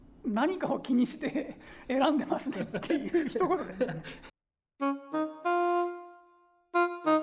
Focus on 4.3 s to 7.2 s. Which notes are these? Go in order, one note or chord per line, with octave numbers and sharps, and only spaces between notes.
C#4
D#4
F4
F4
D#4